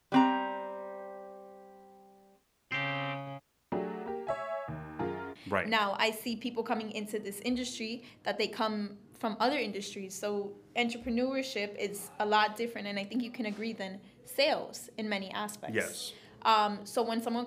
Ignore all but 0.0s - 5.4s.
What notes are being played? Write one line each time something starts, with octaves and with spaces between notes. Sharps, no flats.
G3 C4 A#5
C#3 C4 G4
F#3 A3 D4 G4 G#4
A#3 G4
C#5 E5 G#5
D#2
F#2 F4 G#4 A#4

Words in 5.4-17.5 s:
Right. Now I see people coming into this industry that they come from other industries. So entrepreneurship is a lot different, and I think you can agree than sales in many aspects. Yes. Um, so when someone